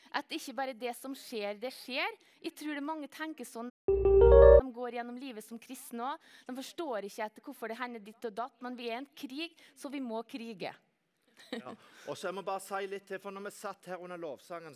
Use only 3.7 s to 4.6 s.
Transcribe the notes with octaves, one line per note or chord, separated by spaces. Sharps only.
B1 G4
B1 G4
B1 A#4
C#5
D5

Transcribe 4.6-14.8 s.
De går gjennom livet som kristne òg. De forstår ikke etter hvorfor det hender ditt og datt, men vi er i en krig, så vi må krige. ja. Og så jeg må bare si litt til, for Når vi satt her under lovsangen